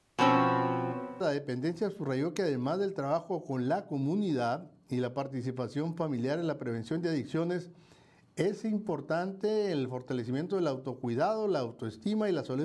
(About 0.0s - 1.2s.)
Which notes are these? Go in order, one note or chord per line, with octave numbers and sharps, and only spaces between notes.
B2 F3 C4 C#4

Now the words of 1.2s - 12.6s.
la dependencia subrayó que además del trabajo con la comunidad y la participación familiar en la prevención de adicciones, es importante el fortalecimiento del autocuidado, la autoestima y la salud